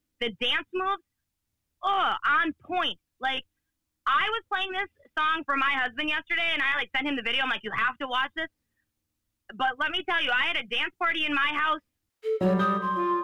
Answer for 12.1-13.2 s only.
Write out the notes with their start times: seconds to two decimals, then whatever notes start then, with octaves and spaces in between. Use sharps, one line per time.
12.24 A4
12.41 F#3 G3 C#5
12.59 D#6 G6
12.81 C6
12.96 F4